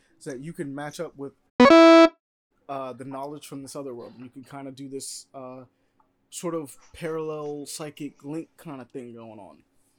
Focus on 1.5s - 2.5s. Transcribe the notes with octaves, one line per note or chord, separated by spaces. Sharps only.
B3
C#5
E4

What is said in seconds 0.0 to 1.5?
so that you can match up with